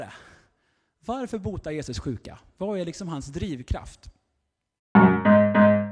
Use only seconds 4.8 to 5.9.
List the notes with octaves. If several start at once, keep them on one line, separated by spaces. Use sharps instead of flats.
F#2
G#2
G#2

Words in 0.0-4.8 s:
det? Varför botar Jesus sjuka? Vad är liksom hans drivkraft?